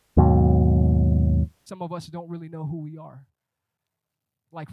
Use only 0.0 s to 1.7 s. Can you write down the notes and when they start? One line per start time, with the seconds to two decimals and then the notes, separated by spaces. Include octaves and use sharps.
0.17 D#2 G#2 B2 F#3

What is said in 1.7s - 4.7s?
some of us don't really know who we are like